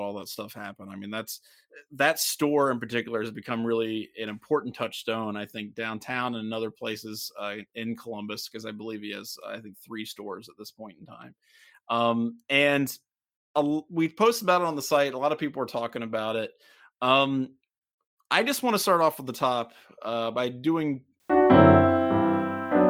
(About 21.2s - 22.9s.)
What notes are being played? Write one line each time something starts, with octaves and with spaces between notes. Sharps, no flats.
D4 F#4
F#2 D3 F#3 C4 E4
G2 E3 G3
F#3 B3 D4